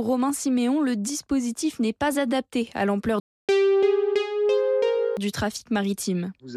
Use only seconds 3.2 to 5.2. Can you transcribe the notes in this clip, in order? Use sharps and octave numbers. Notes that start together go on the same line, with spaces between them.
G4
G#4
G#4
C5
A#4